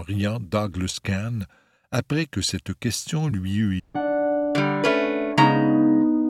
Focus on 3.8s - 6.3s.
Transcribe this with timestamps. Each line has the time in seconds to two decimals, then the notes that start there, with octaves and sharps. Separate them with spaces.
3.94 D4 F#5
4.55 D3 G3
4.84 A3 C#4 B4
5.37 C#3 G#3 B3 D#4 A#5 E7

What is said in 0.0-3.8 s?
riant Douglas Kahn, après que cette question lui eut